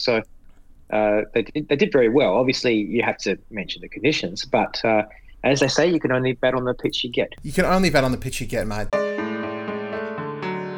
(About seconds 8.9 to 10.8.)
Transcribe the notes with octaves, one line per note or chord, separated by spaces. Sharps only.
G#3 D5
A2
A2
G#3
A3
D3
F#3